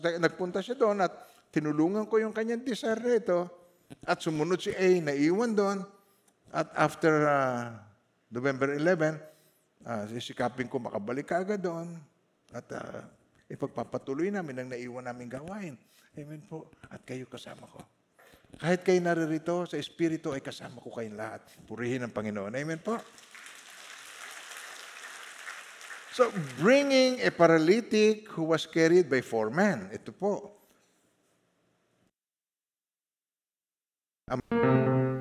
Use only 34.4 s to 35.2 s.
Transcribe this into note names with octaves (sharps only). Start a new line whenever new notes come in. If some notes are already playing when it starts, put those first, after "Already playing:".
A#3
C3
A3
C3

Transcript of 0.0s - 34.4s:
nagpunta siya doon at tinulungan ko yung kanyang desire na ito. At sumunod si A, naiwan doon. At after uh, November 11, uh, sisikapin ko makabalik ka agad doon. At uh, ipagpapatuloy namin ang naiwan namin gawain. Amen po. At kayo kasama ko. Kahit kayo naririto sa Espiritu, ay kasama ko kayong lahat. Purihin ang Panginoon. Amen po. So, bringing a paralytic who was carried by four men. Ito po. Ang